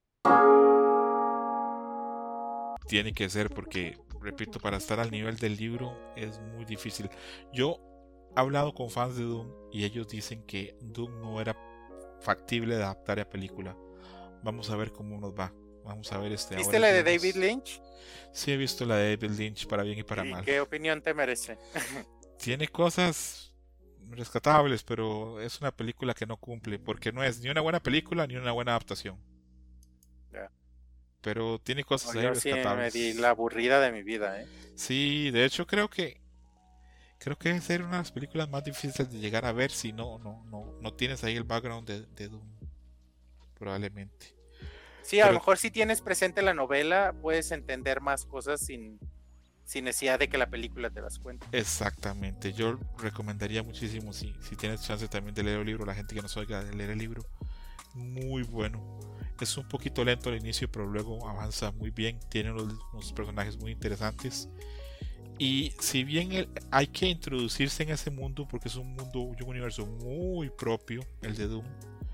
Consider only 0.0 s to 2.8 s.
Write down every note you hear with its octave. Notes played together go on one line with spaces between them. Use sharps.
A#3 C#4 G#4 A#4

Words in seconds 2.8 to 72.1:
tiene que ser porque, repito, para estar al nivel del libro es muy difícil. Yo he hablado con fans de Doom y ellos dicen que Doom no era factible de adaptar a película. Vamos a ver cómo nos va. Vamos a ver este. ¿Viste la de David Lynch? Sí, he visto la de David Lynch para bien y para ¿Y mal. ¿Qué opinión te merece? Tiene cosas rescatables, pero es una película que no cumple porque no es ni una buena película ni una buena adaptación. Ya. Pero tiene cosas ahí Yo sí me rescatables. di la aburrida de mi vida, ¿eh? Sí, de hecho creo que creo que es ser una de las películas más difíciles de llegar a ver si no, no, no, no tienes ahí el background de, de Doom. Probablemente. Sí, a lo mejor si tienes presente la novela, puedes entender más cosas sin, sin necesidad de que la película te das cuenta. Exactamente. Yo recomendaría muchísimo si, si tienes chance también de leer el libro, la gente que no oiga de leer el libro. Muy bueno. Es un poquito lento al inicio, pero luego avanza muy bien. Tiene unos, personajes muy interesantes. Y si bien hay que introducirse en ese mundo, porque es un mundo, un universo muy propio, el de Doom